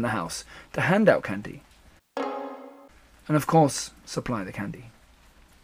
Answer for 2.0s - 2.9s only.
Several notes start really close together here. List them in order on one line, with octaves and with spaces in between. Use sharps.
C#4 C4 G#4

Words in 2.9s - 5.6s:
And of course, supply the candy.